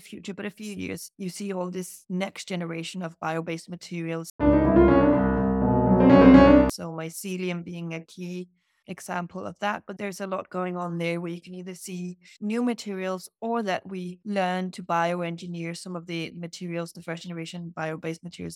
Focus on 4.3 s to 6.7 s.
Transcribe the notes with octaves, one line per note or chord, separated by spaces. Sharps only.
C#2 D4
D#4
C2 E4
F4
C2 C#4
D4
C2
C2
B2
F#3
C4
C2 C#4
C4
C2 C#4
D4